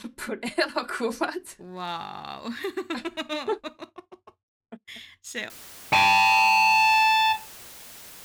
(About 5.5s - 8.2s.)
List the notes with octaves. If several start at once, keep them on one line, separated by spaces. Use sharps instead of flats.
G5 A5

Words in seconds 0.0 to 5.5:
Lampoon elokuvat. Wow. se